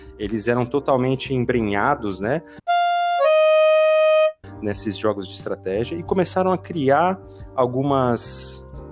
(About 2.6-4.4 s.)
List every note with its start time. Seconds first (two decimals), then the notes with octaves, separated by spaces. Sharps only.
2.68 F5
3.20 C#5
3.24 D#5